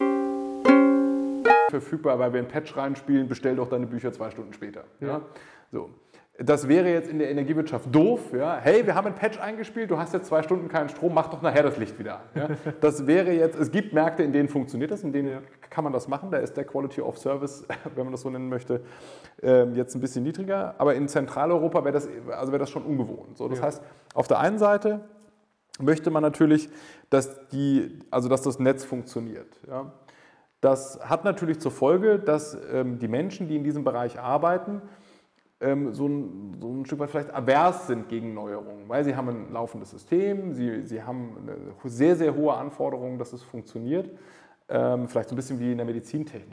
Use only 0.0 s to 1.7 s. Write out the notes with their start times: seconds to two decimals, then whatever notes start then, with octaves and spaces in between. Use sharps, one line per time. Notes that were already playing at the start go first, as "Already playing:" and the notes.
Already playing: C#4 G4 C5
0.65 C#4 G4 C5
1.45 A#4 D#5 G#5